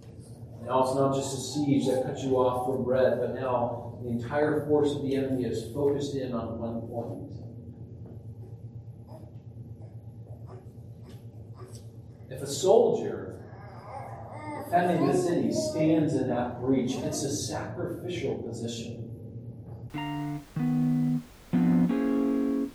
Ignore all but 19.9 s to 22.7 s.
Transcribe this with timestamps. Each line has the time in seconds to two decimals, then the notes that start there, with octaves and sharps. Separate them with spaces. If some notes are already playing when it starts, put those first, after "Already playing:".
19.94 D3 D4 F5 A#5
20.56 D#3 B3
21.53 F3 B3 C4 D4
21.89 A#3 C#4 E4 G#4 C5